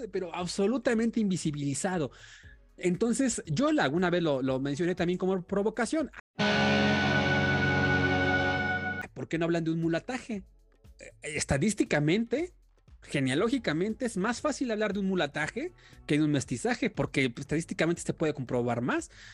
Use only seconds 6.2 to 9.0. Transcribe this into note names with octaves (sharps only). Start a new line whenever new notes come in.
C#2 F#2 D3 G#3 F#5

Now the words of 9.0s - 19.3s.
¿Por qué no hablan de un mulataje? Eh, estadísticamente, genealógicamente, es más fácil hablar de un mulataje que de un mestizaje, porque estadísticamente se puede comprobar más,